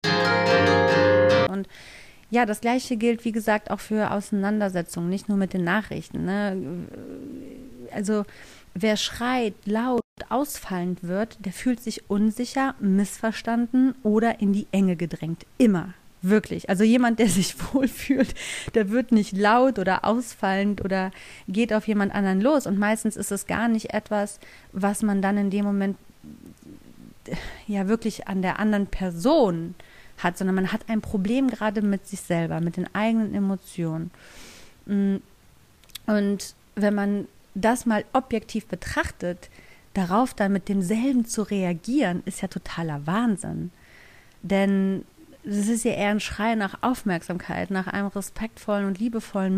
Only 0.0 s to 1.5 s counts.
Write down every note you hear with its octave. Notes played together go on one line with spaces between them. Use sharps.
G#2 F3 G#3 G#4
G#4 A#4
G2 F3 A#3 A#4
G#4
G2 F3 G#3
C3 G3 A#3